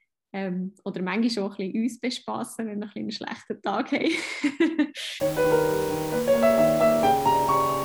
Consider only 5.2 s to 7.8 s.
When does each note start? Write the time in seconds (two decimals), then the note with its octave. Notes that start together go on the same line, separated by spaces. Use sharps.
5.21 D#3 C#5
5.37 B4
5.44 D#3
5.52 A#4
5.67 G3
5.90 D#3
6.12 A#3 B4
6.27 C#5
6.35 A#3
6.43 E5
6.58 D#3 E5
6.80 A#3 E5
7.03 C#3 G5
7.26 C#3 A#5
7.48 C#3 C#6